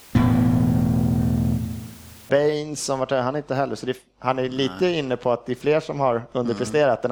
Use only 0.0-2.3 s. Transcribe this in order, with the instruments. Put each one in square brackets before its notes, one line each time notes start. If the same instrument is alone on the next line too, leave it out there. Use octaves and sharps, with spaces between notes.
[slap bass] E1 A2 B3